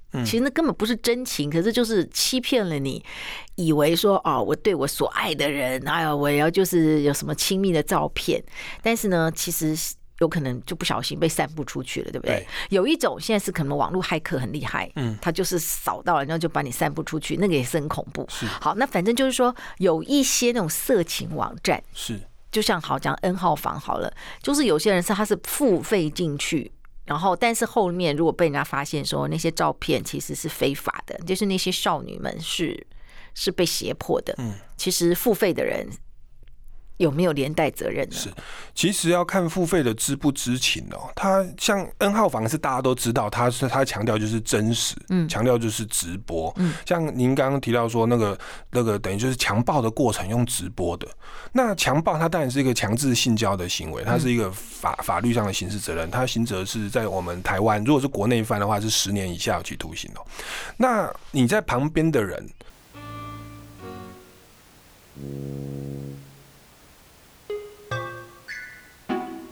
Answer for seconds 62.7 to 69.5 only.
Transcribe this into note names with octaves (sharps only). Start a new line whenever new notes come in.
A1 D4 D6
F#2 F#3 A#3 F#4
C#2
G#4
A#2 C5 C#6 D6 G6 B6
F#6 G#6 A6 B6 C7
G#3 B3 C4 E4 F#4